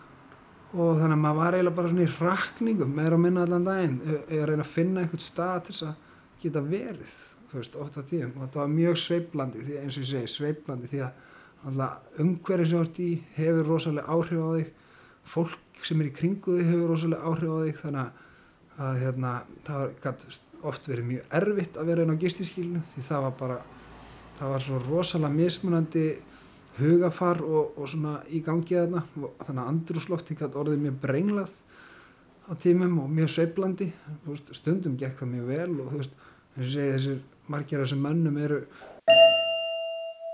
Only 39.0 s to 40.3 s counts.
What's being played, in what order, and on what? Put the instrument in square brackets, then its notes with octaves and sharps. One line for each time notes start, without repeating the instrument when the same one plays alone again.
[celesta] E5 F7